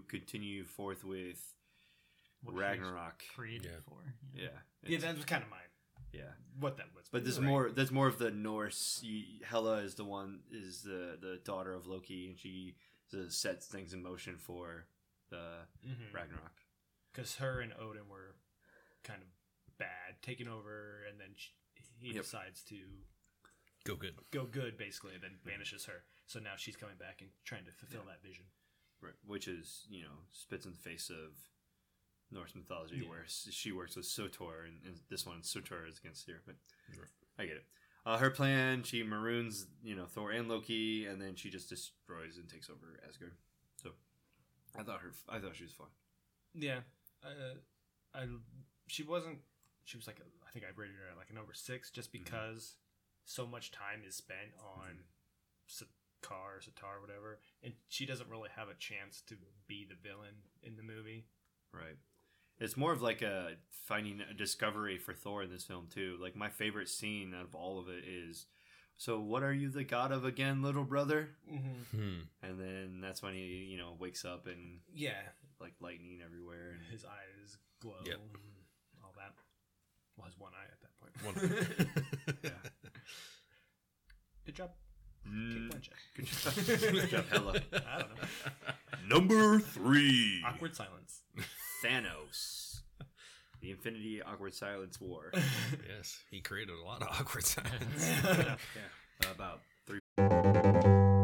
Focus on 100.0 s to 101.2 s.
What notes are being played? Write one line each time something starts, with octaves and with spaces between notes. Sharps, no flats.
G2
F2
G2
F2
G2
F2
G2